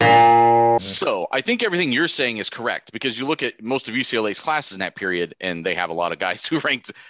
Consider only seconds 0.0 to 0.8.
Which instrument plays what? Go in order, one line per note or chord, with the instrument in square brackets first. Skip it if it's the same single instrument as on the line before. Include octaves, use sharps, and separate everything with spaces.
[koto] A#2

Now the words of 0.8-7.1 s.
So I think everything you're saying is correct because you look at most of UCLA's classes in that period, and they have a lot of guys who ranked